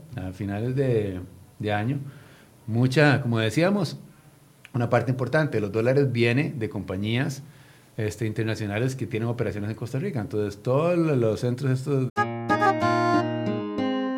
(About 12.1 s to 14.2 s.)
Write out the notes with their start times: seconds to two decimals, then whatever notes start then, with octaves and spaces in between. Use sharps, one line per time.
12.17 A#2 G#4
12.49 D#4 G#4
12.61 G#4
12.65 G4
12.81 A#2 F4
13.14 D#4
13.46 G#3
13.78 C4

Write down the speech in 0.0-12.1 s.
a finales de, de año. Mucha, como decíamos, una parte importante de los dólares viene de compañías este, internacionales que tienen operaciones en Costa Rica. Entonces, todos los centros estos